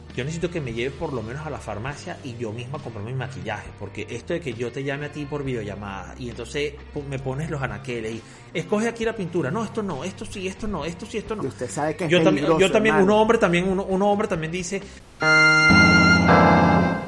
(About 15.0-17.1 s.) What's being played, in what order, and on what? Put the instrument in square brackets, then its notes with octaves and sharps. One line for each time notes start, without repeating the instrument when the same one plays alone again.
[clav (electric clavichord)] D#3 [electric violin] F6 C7
[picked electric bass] F2 G#2
[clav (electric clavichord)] D3 E3 A#3 [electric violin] C5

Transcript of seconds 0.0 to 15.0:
yo necesito que me lleve por lo menos a la farmacia y yo misma comprar mi maquillaje, porque esto de que yo te llame a ti por videollamada y entonces me pones los anaqueles y escoge aquí la pintura, no, esto no, esto sí, esto no, esto sí, esto no. usted sabe que es yo también, yo también, un hombre también, un, hombre también dice,